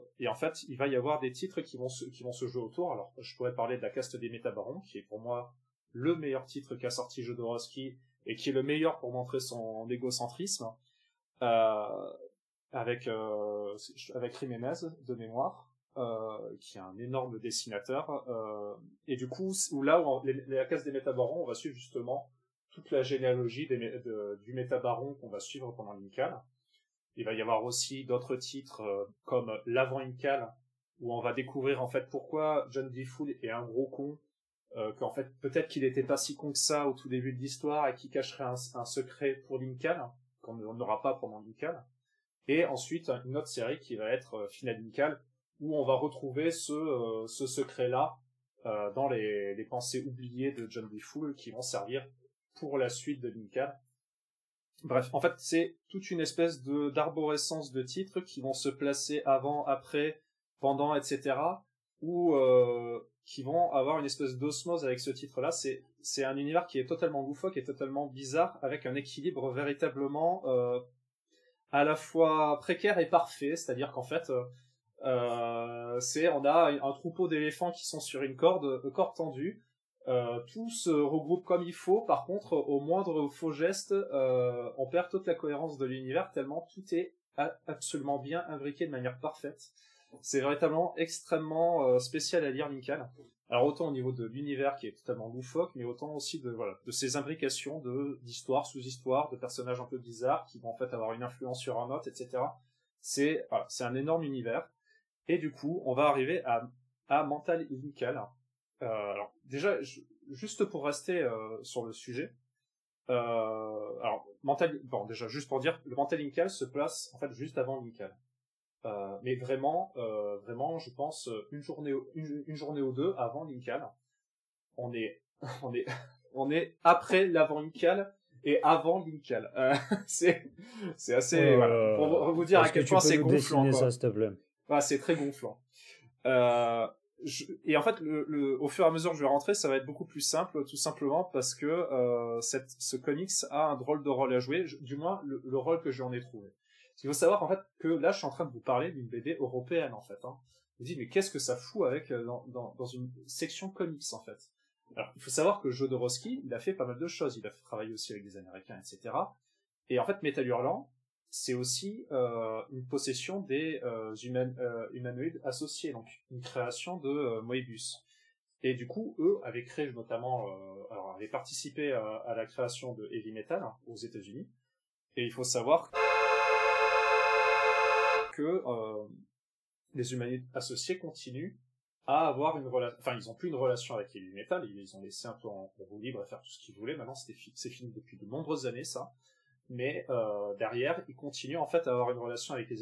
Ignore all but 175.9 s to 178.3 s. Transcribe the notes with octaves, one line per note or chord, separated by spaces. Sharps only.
A4 C5 C#5 F5 D#6 E6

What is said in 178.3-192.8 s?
que les humanoïdes associés continuent à avoir une relation, enfin ils ont plus une relation avec Heavy Metal, ils les ont laissé un peu en roue libre à faire tout ce qu'ils voulaient. Maintenant, c'est fini depuis de nombreuses années ça. Mais derrière, ils continuent en fait à avoir une relation avec les